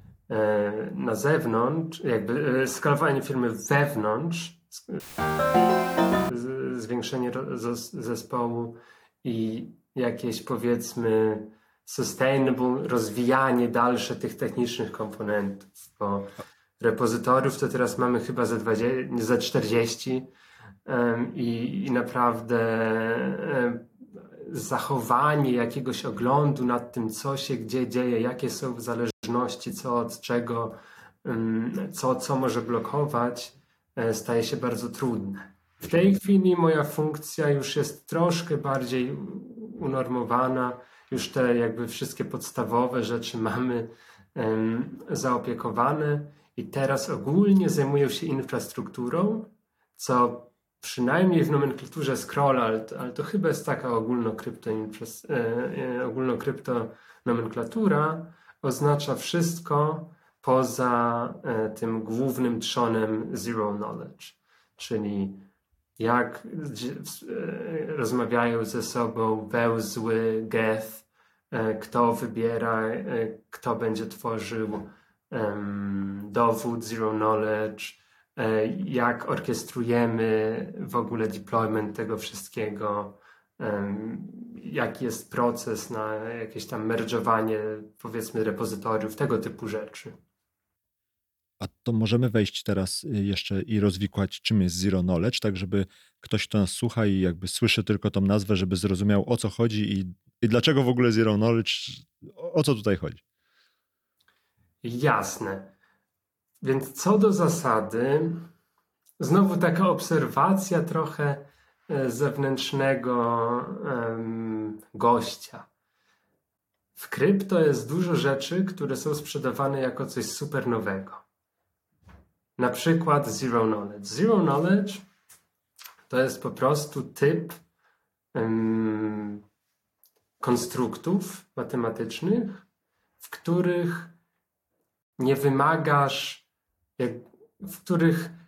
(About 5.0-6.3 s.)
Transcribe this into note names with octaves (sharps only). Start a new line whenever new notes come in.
D#2 A#3 G4
C4 D5 E6
F3 A3 F4 F#4 F#5
F#4 E5
F#3 A#3 E4 C5 D#5 E5 G5 D#6
C2 F#4 D#5 D#6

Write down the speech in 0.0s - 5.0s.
E, na zewnątrz, jakby e, skalowanie firmy wewnątrz,